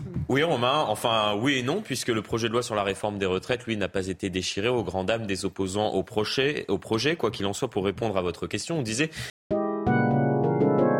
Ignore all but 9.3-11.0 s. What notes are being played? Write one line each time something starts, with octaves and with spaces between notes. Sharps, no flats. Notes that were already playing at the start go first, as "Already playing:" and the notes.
G#3 E4 G4 D#5
A#2 C#3 G3 A#3 B4 F#5
C#3 C#4
E3 A#4 F5
G3 G#3 C#4 D#4 A4 B4
B3 D4 F4 C5 C#5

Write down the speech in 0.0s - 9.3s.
Oui, Romain, enfin oui et non, puisque le projet de loi sur la réforme des retraites, lui, n'a pas été déchiré aux grandes dames des opposants au projet. Quoi qu'il en soit, pour répondre à votre question, on disait